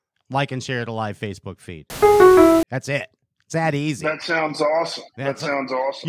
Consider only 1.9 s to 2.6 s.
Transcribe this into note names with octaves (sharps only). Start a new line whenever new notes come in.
G#4
F#4
E4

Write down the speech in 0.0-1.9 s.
Like and share the live Facebook feed.